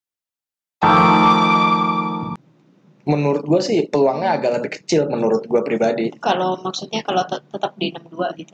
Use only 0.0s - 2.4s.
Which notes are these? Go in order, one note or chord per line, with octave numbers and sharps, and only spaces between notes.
D#3 F3 A3 D6